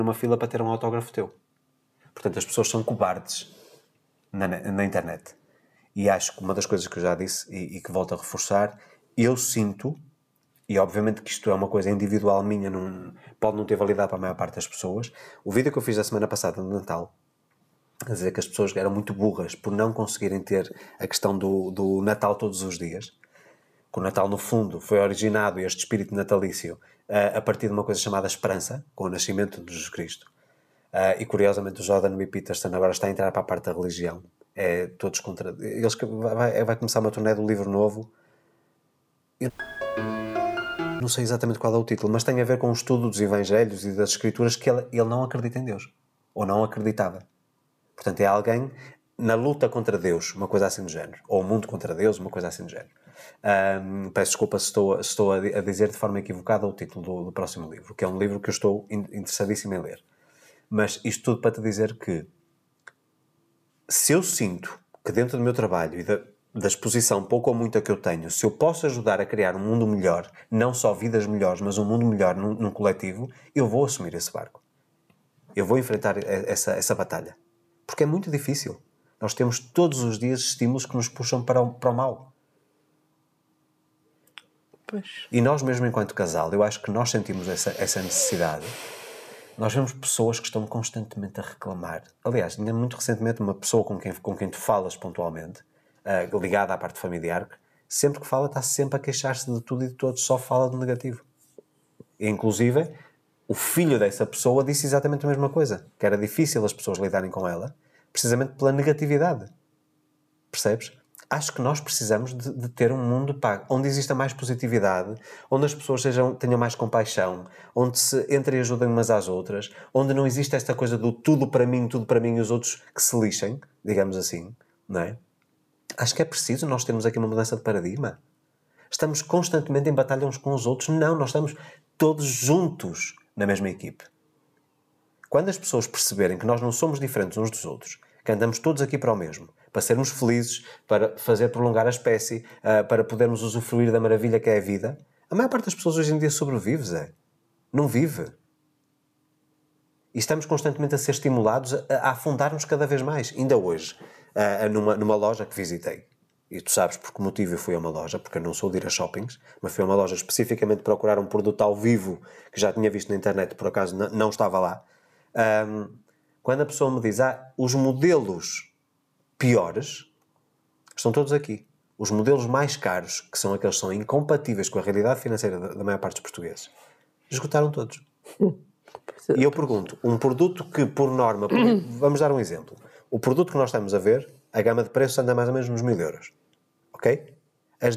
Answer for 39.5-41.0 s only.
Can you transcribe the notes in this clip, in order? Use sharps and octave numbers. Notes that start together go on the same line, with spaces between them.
G#6
C#5
A2
F4
F6
E3